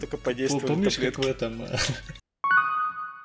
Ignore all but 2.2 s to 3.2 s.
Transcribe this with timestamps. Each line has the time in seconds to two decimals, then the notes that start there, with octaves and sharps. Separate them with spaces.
2.44 C#6
2.51 F#6
2.57 D#6